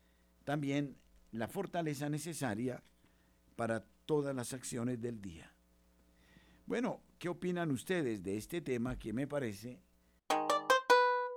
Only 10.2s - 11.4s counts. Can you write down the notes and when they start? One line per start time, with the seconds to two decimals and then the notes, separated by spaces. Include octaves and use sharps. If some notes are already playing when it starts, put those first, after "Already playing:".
10.30 D#3 G#3
10.50 D5
10.70 C5
10.90 B4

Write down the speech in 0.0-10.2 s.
también la fortaleza necesaria para todas las acciones del día. Bueno, ¿qué opinan ustedes de este tema que me parece